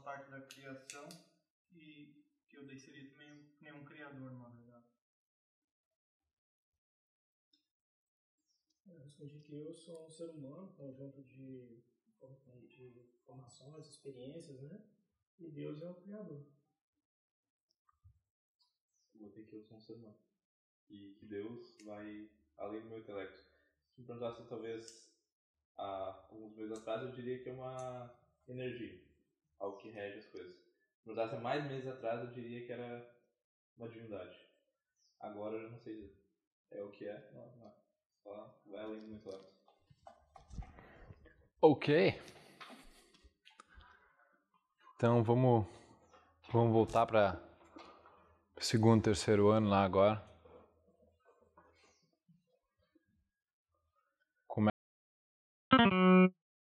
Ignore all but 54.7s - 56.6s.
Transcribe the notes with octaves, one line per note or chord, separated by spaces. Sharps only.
C4
A#3
G3
F#3